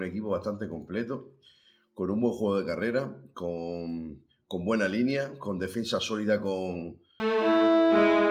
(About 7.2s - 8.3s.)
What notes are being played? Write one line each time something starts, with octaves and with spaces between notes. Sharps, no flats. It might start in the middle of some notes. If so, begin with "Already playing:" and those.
Already playing: A3
E4
G#3